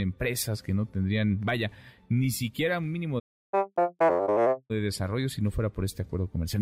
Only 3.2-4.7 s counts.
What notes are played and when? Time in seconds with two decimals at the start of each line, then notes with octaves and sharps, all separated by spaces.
3.53 G3
3.77 F3
4.01 E3
4.09 F2
4.19 G2
4.28 G#2
4.37 A#2
4.46 C3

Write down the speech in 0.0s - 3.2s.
empresas, que no tendrían, vaya, ni siquiera un mínimo